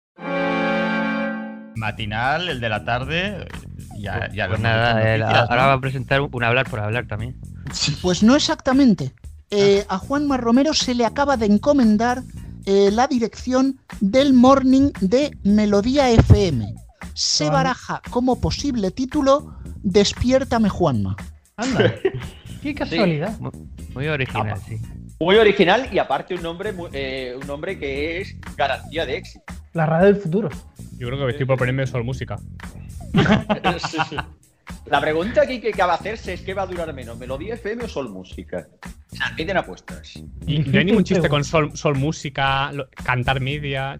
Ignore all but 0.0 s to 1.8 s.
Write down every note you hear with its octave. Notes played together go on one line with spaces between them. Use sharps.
F3 A3 C#4 G5